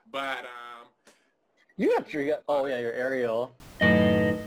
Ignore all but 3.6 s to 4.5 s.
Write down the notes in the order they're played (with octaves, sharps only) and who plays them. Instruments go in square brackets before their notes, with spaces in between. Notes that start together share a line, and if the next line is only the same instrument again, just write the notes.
[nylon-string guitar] F#2 A2 D#3 [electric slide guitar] B4 D#5